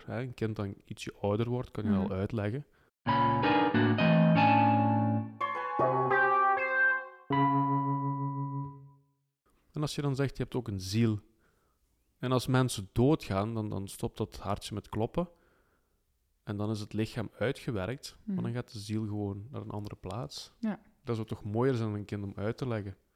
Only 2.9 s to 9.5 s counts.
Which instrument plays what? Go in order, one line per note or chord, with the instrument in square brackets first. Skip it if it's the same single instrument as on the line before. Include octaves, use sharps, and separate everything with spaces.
[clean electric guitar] C#2 A#2 C#4 B5
D4 D#4 G#4 A#4 B4
A2 A#3 D4 F#4
E3 A3 C4 D#5
A2 C#4 D4 G#5 A5
[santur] C#5 A5 C6
B4 G#5 A5
[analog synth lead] C3 [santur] F#4 G#5
[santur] C4 [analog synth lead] G4
[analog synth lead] C5
[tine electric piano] C#3 B5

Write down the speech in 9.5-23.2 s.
En als je dan zegt, je hebt ook een ziel. En als mensen doodgaan, dan, dan stopt dat hartje met kloppen. En dan is het lichaam uitgewerkt, maar dan Mhm. gaat de ziel gewoon naar een andere plaats. Ja. Dat zou toch mooier zijn aan een kind om uit te leggen.